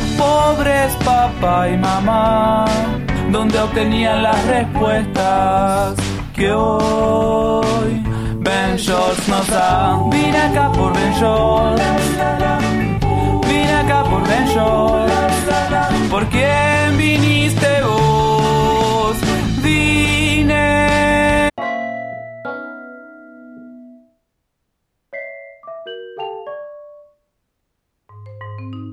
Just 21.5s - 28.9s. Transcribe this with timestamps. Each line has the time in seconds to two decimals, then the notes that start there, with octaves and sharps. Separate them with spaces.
21.58 A#2 C#4 C5 E5 F5 B6
22.45 B3 C#4 D#4 F6
25.13 C#5 D#5 E5 B6 C7
25.63 E5 D6
25.86 F#4 A#4 G6 F#7
26.16 G4 A4 F5 G5 A5 F7
26.47 D5 C#6
28.09 G#2
28.26 C5
28.41 G#2
28.58 C4
28.73 D#4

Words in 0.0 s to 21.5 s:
Pobres papá y mamá, donde obtenían las respuestas que hoy Ben Shorts nos da. Vine acá por Ben Shorts. Vine acá por Ben Shorts. ¿Por quién viniste